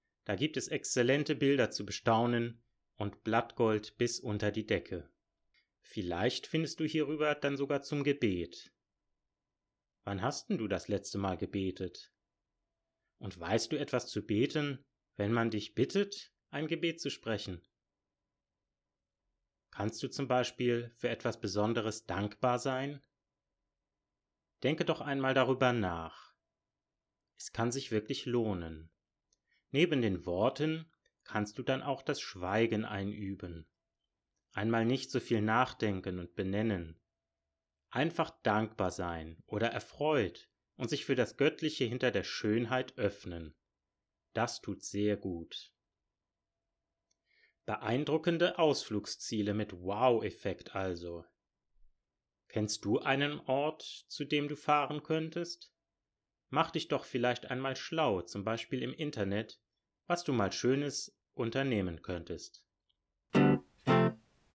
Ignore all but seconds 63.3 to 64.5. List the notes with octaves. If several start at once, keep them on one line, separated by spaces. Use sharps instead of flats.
D2 D3 G3 B3
C3 F3 A3 C4